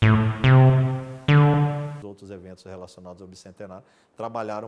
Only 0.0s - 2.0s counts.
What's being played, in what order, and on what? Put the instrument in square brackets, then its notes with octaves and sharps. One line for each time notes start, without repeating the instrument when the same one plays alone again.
[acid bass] A2
C3
D3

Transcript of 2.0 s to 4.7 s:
outros eventos relacionados ao bicentenário, trabalharam